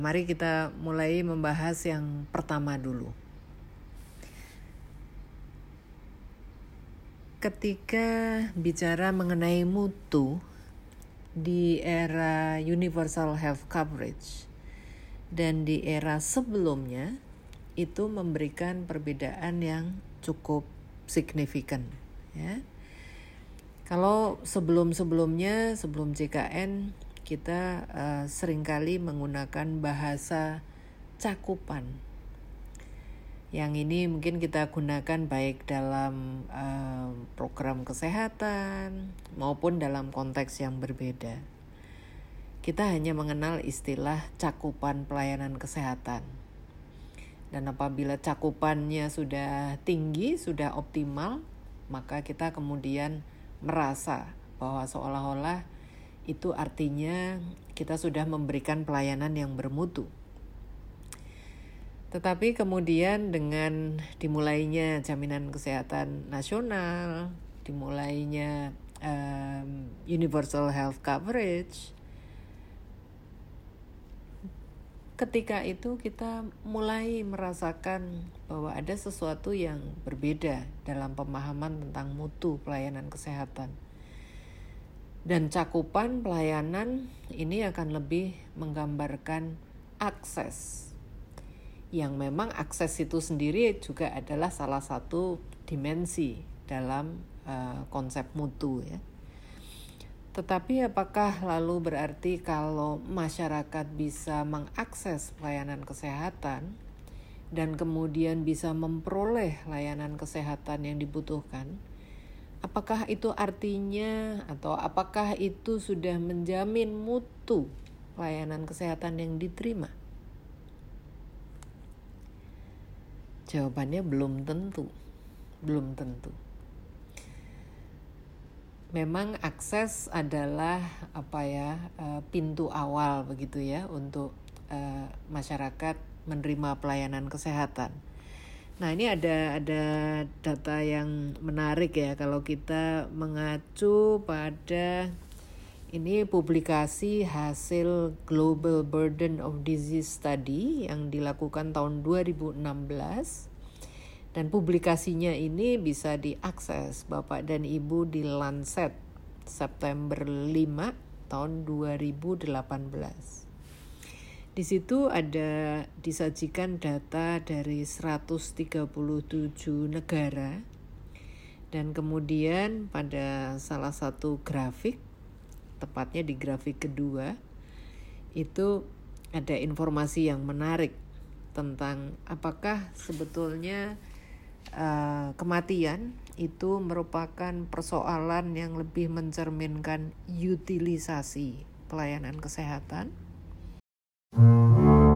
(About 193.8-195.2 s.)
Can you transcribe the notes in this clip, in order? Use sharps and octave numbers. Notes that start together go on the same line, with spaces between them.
A#2
D2